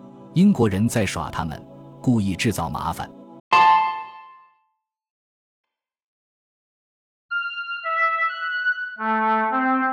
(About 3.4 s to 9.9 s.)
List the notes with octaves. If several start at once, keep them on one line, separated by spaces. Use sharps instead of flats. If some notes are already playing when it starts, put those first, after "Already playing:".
A5 C6
F6
E5
F#6
A3
C4